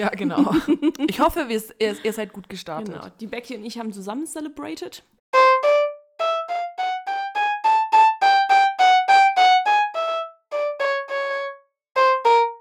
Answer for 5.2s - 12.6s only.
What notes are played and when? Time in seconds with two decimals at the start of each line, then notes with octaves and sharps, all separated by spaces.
5.34 C5
5.63 D5
6.20 E5
6.49 F5
6.78 F#5
7.07 G5
7.35 G#5
7.64 A5
7.93 A5
8.22 G5
8.50 G5
8.79 F#5
9.08 G5
9.37 F#5
9.66 G#5
9.95 E5
10.52 D5
10.80 C#5
11.09 C#5
11.96 C5
12.25 A#4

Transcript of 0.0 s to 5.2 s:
Ja, genau. Ich hoffe, wir, ihr, ihr seid gut gestartet. Genau. Die Becky und ich haben zusammen celebrated.